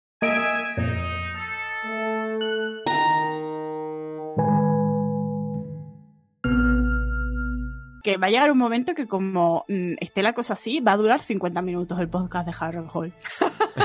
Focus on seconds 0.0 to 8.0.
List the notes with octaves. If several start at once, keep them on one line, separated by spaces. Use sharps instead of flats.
A#3 D#5 E5 G#5 D7
F2 A#2 D#4
A4
A3
F#6
D#3 A#5
A2 D#3 G#3 B4 G#5
A1 C3 B3 F6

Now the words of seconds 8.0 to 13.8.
que va a llegar un momento que como mm, esté la cosa así, va a durar 50 minutos el podcast de Harold Hall.